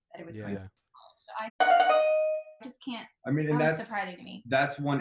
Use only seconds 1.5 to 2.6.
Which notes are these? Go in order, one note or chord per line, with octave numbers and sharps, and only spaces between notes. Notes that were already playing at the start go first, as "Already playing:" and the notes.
F#5
F5
F#5
D#5